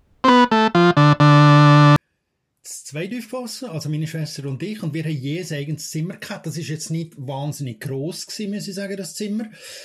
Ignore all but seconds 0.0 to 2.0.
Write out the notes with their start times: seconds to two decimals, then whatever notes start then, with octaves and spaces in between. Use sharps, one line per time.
0.24 C4
0.28 B3
0.51 A3
0.75 F3
0.97 D3
1.20 D3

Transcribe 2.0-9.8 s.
zwei Aufpassen, also meine Schwester und ich, und wir haben jedes eigenes Zimmer gehabt. Das ist jetzt nicht wahnsinnig groß gewesen, muss ich sagen, das Zimmer.